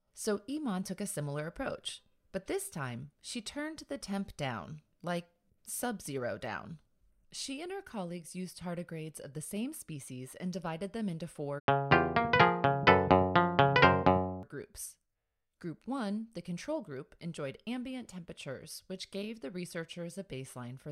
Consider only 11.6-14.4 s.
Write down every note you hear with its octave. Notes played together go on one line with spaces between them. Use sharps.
C#3
E2 F4 G4
A#3
B4
F3 G#4 A#4
C#3
F#2 A4 B4
F#2
F3
C#3
B4
F#2 A#4 C5
F#2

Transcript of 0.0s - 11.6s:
So Ehmann took a similar approach, but this time she turned the temp down, like sub zero down. She and her colleagues used tardigrades of the same species and divided them into four